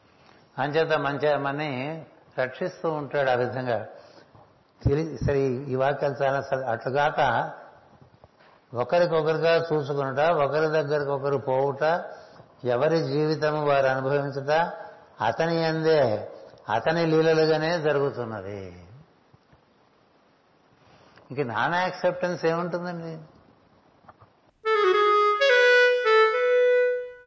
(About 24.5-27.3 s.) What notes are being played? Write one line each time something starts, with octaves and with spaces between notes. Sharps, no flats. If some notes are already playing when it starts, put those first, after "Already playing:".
A4
G#4
F#4
G#4
C#5
B4
A4
B4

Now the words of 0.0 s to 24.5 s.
అంచేత మంచి మన్ని రక్షిస్తూ ఉంటాడు ఆ విధంగా. సరే ఈ వాక్యాలు చాలా అట్లుగాక ఒకరికొకరుగా చూసుకునుట ఒకరి దగ్గరికి ఒకరు పోవుట ఎవరి జీవితము వారు అనుభవించుట అతని అందే అతని లీలలుగానే జరుగుతున్నది. ఇంక నానా యాక్సెప్టెన్స్ ఏముంటుందండి?